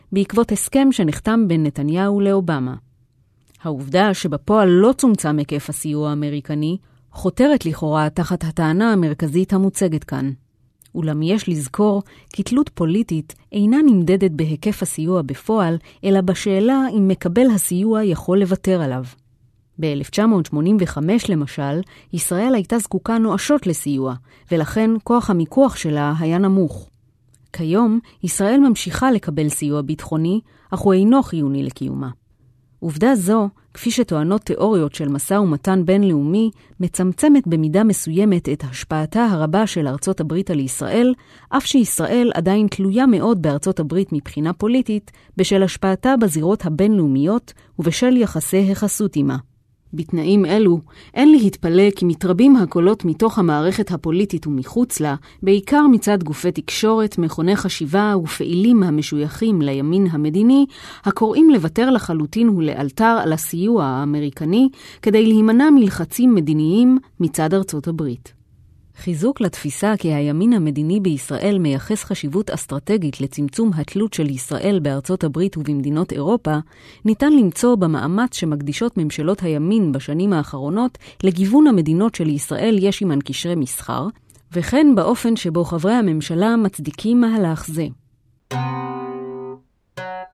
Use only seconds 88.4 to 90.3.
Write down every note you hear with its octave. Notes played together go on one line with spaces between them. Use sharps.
C3 B3
F#3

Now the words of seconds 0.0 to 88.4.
בעקבות הסכם שנחתם בין נתניהו לאובמה. העובדה שבפועל לא צומצם היקף הסיוע האמריקני, חותרת לכאורה תחת הטענה המרכזית המוצגת כאן. אולם יש לזכור כי תלות פוליטית אינה נמדדת בהיקף הסיוע בפועל, אלא בשאלה אם מקבל הסיוע יכול לוותר עליו. ב-1985 למשל, ישראל הייתה זקוקה נואשות לסיוע, ולכן כוח המיקוח שלה היה נמוך. כיום, ישראל ממשיכה לקבל סיוע ביטחוני, אך הוא אינו חיוני לקיומה. עובדה זו, כפי שטוענות תיאוריות של משא ומתן בינלאומי, מצמצמת במידה מסוימת את השפעתה הרבה של ארצות הברית על ישראל, אף שישראל עדיין תלויה מאוד בארצות הברית מבחינה פוליטית, בשל השפעתה בזירות הבינלאומיות ובשל יחסי החסות עימה. בתנאים אלו, אין להתפלא כי מתרבים הקולות מתוך המערכת הפוליטית ומחוץ לה, בעיקר מצד גופי תקשורת, מכוני חשיבה ופעילים המשויכים לימין המדיני, הקוראים לוותר לחלוטין ולאלתר על הסיוע האמריקני, כדי להימנע מלחצים מדיניים מצד ארצות הברית. חיזוק לתפיסה כי הימין המדיני בישראל מייחס חשיבות אסטרטגית לצמצום התלות של ישראל בארצות הברית ובמדינות אירופה, ניתן למצוא במאמץ שמקדישות ממשלות הימין בשנים האחרונות לגיוון המדינות שלישראל יש עמן קשרי מסחר, וכן באופן שבו חברי הממשלה מצדיקים מהלך זה.